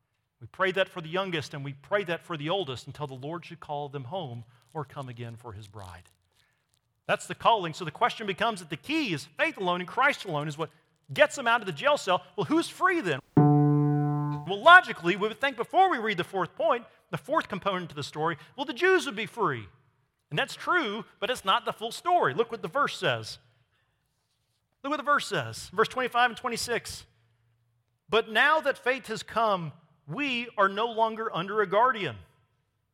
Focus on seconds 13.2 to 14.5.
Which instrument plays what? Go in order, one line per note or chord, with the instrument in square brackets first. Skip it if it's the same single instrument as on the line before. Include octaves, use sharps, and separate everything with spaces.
[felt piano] D3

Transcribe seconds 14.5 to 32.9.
Well, logically, we would think before we read the fourth point, the fourth component to the story, well, the Jews would be free. And that's true, but it's not the full story. Look what the verse says. Look what the verse says, verse 25 and 26. But now that faith has come, we are no longer under a guardian.